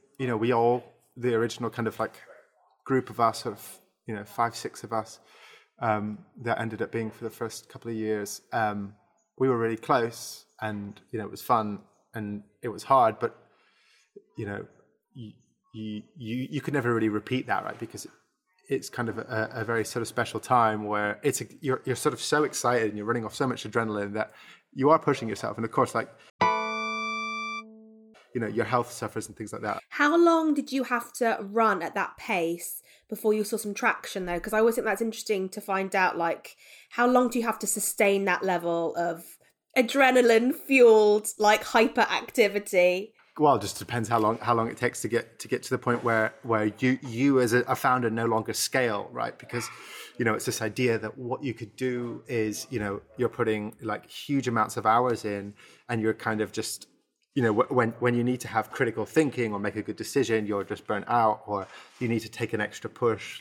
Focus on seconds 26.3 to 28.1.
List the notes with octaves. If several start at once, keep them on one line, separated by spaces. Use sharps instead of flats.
A3 B4 B5 D6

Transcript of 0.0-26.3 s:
you know, we all the original kind of like group of us sort of you know, five, six of us, um, that ended up being for the first couple of years, um, we were really close and you know, it was fun and it was hard, but you know, you you you, you could never really repeat that, right? Because it's kind of a, a very sort of special time where it's a, you're you're sort of so excited and you're running off so much adrenaline that you are pushing yourself, and of course, like